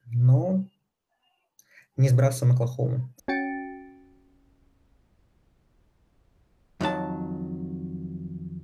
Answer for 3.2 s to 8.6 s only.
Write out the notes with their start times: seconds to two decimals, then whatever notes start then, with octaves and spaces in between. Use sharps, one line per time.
3.28 C#4 F#4 G5 A6 C#7 D7
6.81 F2 D#3 F#3 A5